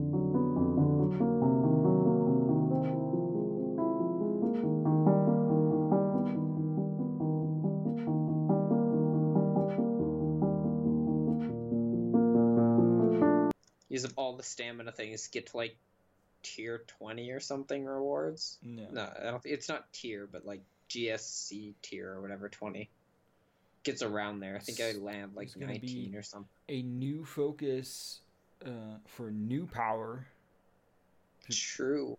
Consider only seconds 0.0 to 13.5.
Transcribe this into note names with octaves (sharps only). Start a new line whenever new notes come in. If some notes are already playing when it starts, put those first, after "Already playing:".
Already playing: F2 D3
F#3
B3
F2
D3
F#3
A#3
C3
D#3
F#3
A#3
C3
D#3
C4
E4
F3
G#3
C4
E4
F3
G#3
A#3
D#3
D#3
G3
A#3
D#3
D#3
G3
B3
D#3
D#3
G3
B3
D#3
D#3
G3
A#3
D#3
D#3
G3
A#3
D#3
D#3
G3
G3
A#3
D#2
D#3
G3
A#3
D#2
D#3
A#3
A#2
A#2
F3
A#3
A#2
A#2
F3
A3
D4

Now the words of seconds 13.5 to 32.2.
use up all the stamina things, get to like tier twenty or something rewards. yeah. No, I don't. It's not tier, but like GSC tier or whatever twenty. Gets around there. I think I land like It's gonna be- nineteen or something. A new focus uh, for new power. True.